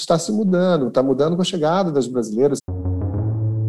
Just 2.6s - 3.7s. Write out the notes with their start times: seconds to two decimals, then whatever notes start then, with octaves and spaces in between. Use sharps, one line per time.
2.68 F#2
2.85 F#2
3.01 G#2
3.14 G#2
3.18 A2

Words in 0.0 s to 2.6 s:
está se mudando, está mudando com a chegada das brasileiras,